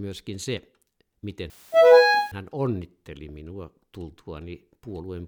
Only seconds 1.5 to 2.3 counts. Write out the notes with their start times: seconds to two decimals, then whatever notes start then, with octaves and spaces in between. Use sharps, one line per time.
1.75 E5
1.83 B4
1.92 G#5